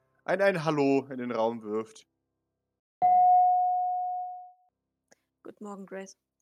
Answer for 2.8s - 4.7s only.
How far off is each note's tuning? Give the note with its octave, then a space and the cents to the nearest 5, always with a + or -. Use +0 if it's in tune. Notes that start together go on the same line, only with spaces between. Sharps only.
F#5 -30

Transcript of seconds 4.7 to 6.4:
Guten Morgen, Grace.